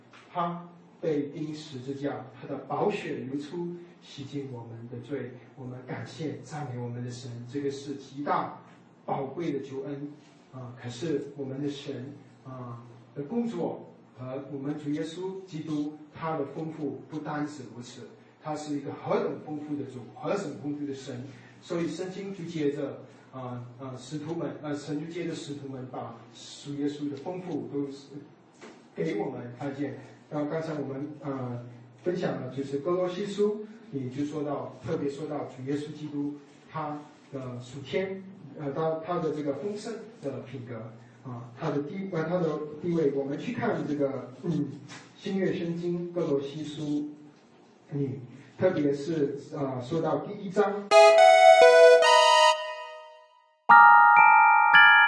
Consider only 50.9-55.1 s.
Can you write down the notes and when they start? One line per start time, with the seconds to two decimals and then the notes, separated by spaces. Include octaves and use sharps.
50.91 G#4 E5 G#5
51.18 F#5
51.62 B4
52.02 D#5 A#5 B5
53.69 G#5 A#5 D6 D#6 F6 A#6
54.17 A5 D7
54.73 D6 F6 G#6 A6 D7 F#7